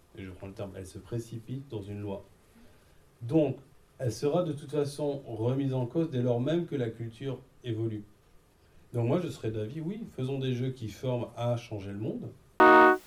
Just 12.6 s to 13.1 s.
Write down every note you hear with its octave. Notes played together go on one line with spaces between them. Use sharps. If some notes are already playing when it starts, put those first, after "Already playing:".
Already playing: A#3 D#4 F#4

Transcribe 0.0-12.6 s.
et je prends le terme, elle se précipite dans une loi. Donc, elle sera de toute façon remise en cause dès lors même que la culture évolue. Donc moi, je serais d'avis, oui, faisons des jeux qui forment à changer le monde,